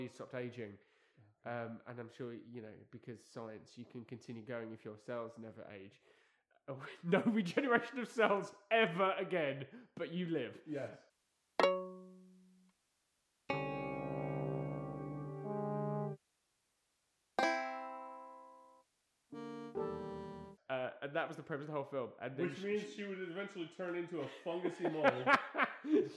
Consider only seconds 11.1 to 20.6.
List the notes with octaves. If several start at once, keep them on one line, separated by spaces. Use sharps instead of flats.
F#3 C#5
C2 D3 C#4 G4
G#3
C4 E4
D3 A#3
E1 D#2 G3 G4 A4 A#4 D5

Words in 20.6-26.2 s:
Uh, and that was the premise of the whole film. And Which she- means she would eventually turn into a fungusy mold.